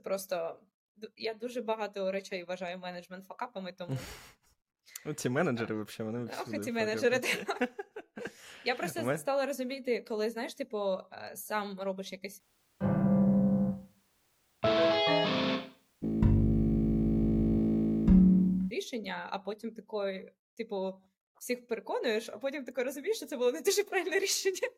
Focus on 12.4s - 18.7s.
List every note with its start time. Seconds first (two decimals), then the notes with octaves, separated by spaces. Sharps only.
12.80 G#1 C#2 G#2 C3 G3
14.64 G#2 E4 A4 E5
14.78 B4 C6
14.91 G#4
15.07 E3 D4 D#5
15.24 G3 A3 C4
16.02 A1
16.22 G1
18.07 F#3 C4